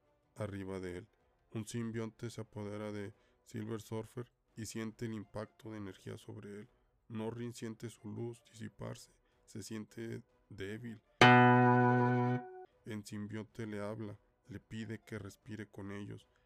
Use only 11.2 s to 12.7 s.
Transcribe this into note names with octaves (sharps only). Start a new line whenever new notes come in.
B2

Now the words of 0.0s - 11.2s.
arriba de él. Un simbionte se apodera de Silver Surfer y siente el impacto de energía sobre él. Norrin siente su luz disiparse, se siente débil.